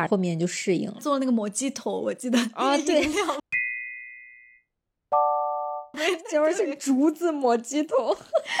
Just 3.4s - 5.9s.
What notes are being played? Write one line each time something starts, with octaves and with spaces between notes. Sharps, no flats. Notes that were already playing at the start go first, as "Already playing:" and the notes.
B6 C7 D#7
D5 F#5 A5 D6